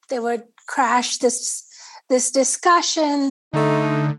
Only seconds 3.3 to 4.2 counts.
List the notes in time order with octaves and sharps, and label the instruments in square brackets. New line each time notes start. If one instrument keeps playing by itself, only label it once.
[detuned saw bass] D3 [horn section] A3 D#4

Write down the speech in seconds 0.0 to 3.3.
They would crash this this discussion.